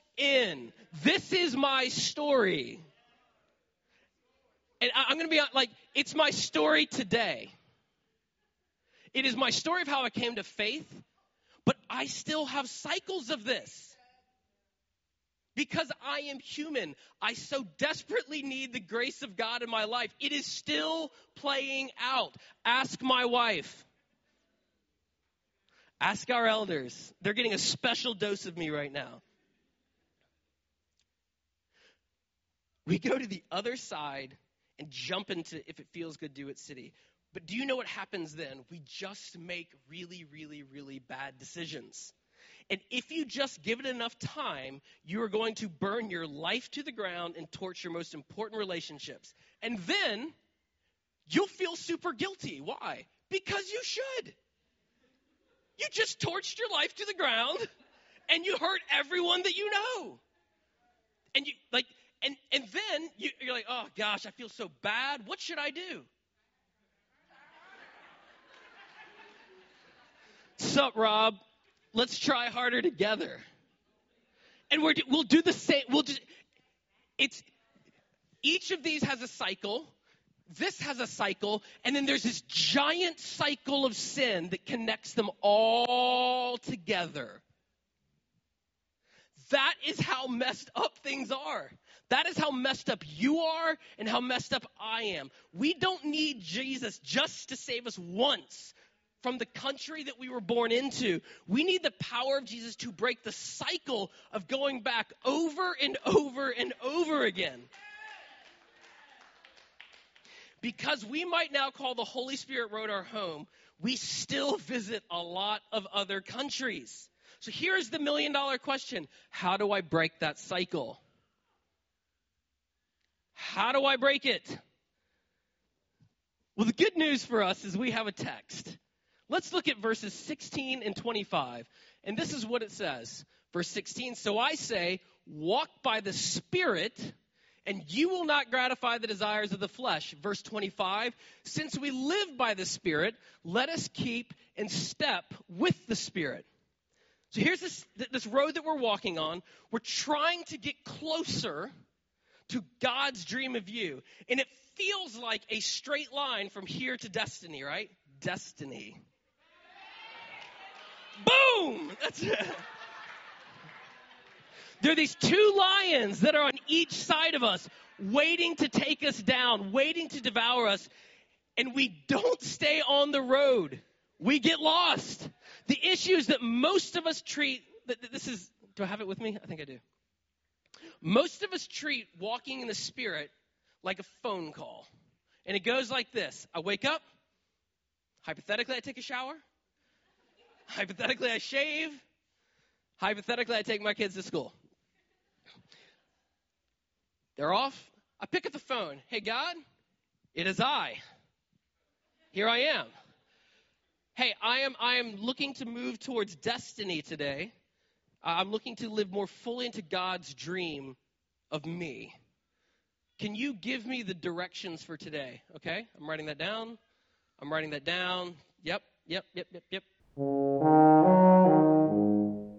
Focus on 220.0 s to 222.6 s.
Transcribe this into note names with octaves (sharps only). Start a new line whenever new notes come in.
C#3
D#3
F#3
D#3
G#2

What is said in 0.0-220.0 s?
in. This is my story. And I'm going to be like, it's my story today. It is my story of how I came to faith, but I still have cycles of this. Because I am human, I so desperately need the grace of God in my life. It is still playing out. Ask my wife. Ask our elders. They're getting a special dose of me right now. We go to the other side and jump into if it feels good, do it city. But do you know what happens then? We just make really, really, really bad decisions. And if you just give it enough time, you are going to burn your life to the ground and torch your most important relationships. And then you'll feel super guilty. Why? Because you should. You just torched your life to the ground and you hurt everyone that you know. And you like and and then you, you're like, oh gosh, I feel so bad. What should I do? Sup, Rob? Let's try harder together. And we will do the same. We'll just, it's, each of these has a cycle. This has a cycle. And then there's this giant cycle of sin that connects them all together. That is how messed up things are. That is how messed up you are and how messed up I am. We don't need Jesus just to save us once from the country that we were born into. We need the power of Jesus to break the cycle of going back over and over and over again. Because we might now call the Holy Spirit Road our home, we still visit a lot of other countries. So here's the million dollar question How do I break that cycle? How do I break it? Well, the good news for us is we have a text. Let's look at verses 16 and 25. And this is what it says. Verse 16 So I say, walk by the Spirit, and you will not gratify the desires of the flesh. Verse 25 Since we live by the Spirit, let us keep in step with the Spirit. So here's this, this road that we're walking on. We're trying to get closer to God's dream of you. And it feels like a straight line from here to destiny, right? Destiny. Boom! That's it. There are these two lions that are on each side of us, waiting to take us down, waiting to devour us, and we don't stay on the road. We get lost. The issue is that most of us treat, this is, do I have it with me? I think I do. Most of us treat walking in the Spirit like a phone call. And it goes like this I wake up, hypothetically, I take a shower, hypothetically, I shave, hypothetically, I take my kids to school. They're off. I pick up the phone. Hey, God, it is I. Here I am. Hey, I am, I am looking to move towards destiny today. I'm looking to live more fully into God's dream of me. Can you give me the directions for today? Okay, I'm writing that down. I'm writing that down. Yep, yep, yep, yep, yep.